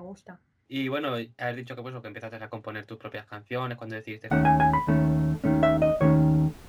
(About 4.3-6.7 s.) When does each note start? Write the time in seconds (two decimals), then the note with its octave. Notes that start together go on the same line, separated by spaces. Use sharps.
4.31 D#2 D#3 A3 C#4 F#5
4.45 G#5
4.60 G#5
4.73 B5
4.87 D#2 D#3 A3 C#4
5.44 D#2 D#3 A3 C#4
5.63 E5
5.82 D#5
6.00 D#2 D#3 A3 C#4 C#5